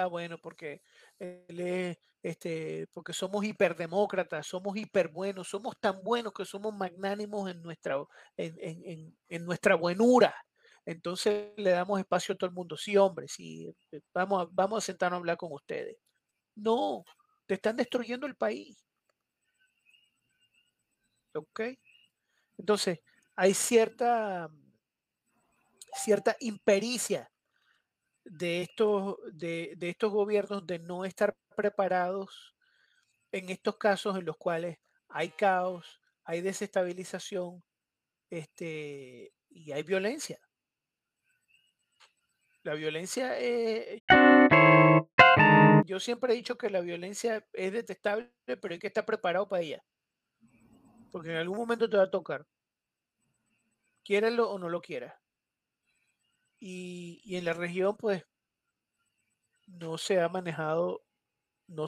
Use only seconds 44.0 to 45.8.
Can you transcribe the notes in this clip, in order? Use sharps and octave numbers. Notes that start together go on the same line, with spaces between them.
C4 D4 F#4 F#5
D#3 E4 A4 C5 C#5
C5 F5 F#5
D3 D#3 G#3 A5 A#5